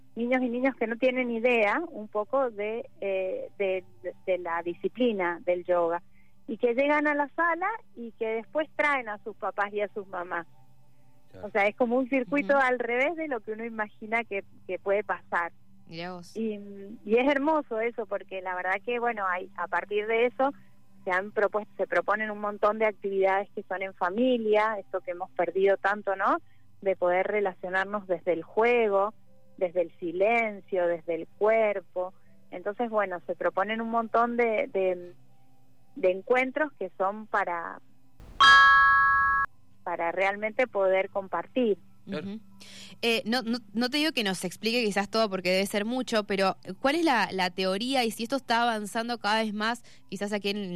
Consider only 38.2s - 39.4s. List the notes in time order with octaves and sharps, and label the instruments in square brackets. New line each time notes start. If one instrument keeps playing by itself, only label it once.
[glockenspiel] C#6 E6 G#6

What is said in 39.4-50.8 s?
para realmente poder compartir. Eh, no, no, te digo que nos explique quizás todo porque debe ser mucho, pero ¿cuál es la, teoría y si esto está avanzando cada vez más, quizás aquí en